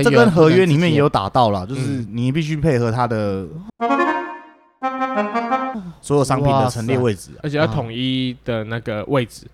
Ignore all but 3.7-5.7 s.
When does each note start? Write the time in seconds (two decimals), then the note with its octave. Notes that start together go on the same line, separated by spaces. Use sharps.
3.81 A#3
3.89 C#4
3.98 F4
4.06 D#4
4.83 C4
5.00 C4
5.16 G#3
5.34 A#3
5.50 C4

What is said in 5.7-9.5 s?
所有商品的陈列位置，而且要统一的那个位置。